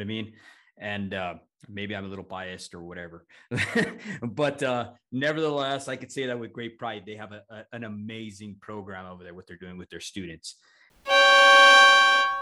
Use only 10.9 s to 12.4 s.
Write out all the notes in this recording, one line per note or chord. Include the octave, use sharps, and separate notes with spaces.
C#5 G5